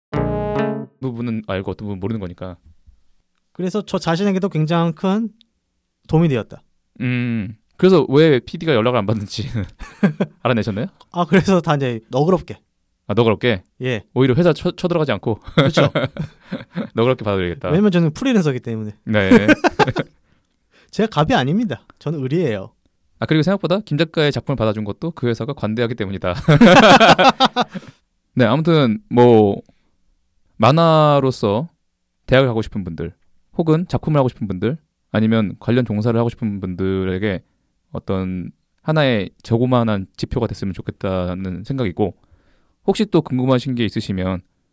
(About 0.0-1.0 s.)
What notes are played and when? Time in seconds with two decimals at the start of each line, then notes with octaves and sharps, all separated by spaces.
0.14 A#1 D3 G#3
0.55 C#3 A3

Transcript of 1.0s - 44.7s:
부분은 알고 어떤 부분은 모르는 거니까. 그래서 저 자신에게도 굉장히 큰 도움이 되었다. 음. 그래서 왜 PD가 연락을 안 받는지 알아내셨나요? 아, 그래서 다 이제 너그럽게. 아 너그럽게 예. 오히려 회사 쳐, 쳐들어가지 않고 그렇죠. 너그럽게 받아들이겠다. 왜냐면 저는 프리랜서기 때문에. 네. 제가 갑이 아닙니다. 저는 의리예요. 아 그리고 생각보다 김 작가의 작품을 받아준 것도 그 회사가 관대하기 때문이다. 네 아무튼 뭐 만화로서 대학을 가고 싶은 분들 혹은 작품을 하고 싶은 분들 아니면 관련 종사를 하고 싶은 분들에게 어떤 하나의 저고만한 지표가 됐으면 좋겠다는 생각이고 혹시 또 궁금하신 게 있으시면